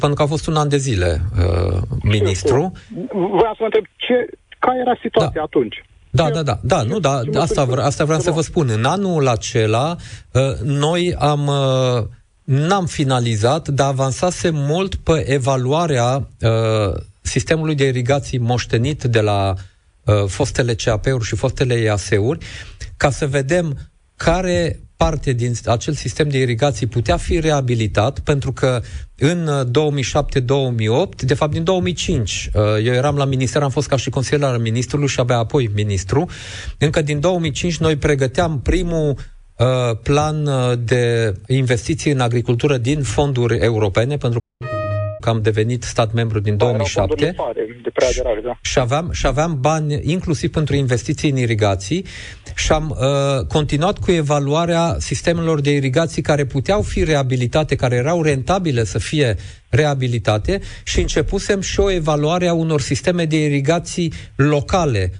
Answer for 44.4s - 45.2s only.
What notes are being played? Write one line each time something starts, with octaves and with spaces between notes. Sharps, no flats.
B2 D#5
A2
G#2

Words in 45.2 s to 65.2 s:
că am devenit stat membru din 2007. Mare, de preaderare, da. Și aveam, și aveam bani inclusiv pentru investiții în irigații și am uh, continuat cu evaluarea sistemelor de irigații care puteau fi reabilitate, care erau rentabile să fie reabilitate și începusem și o evaluare a unor sisteme de irigații locale,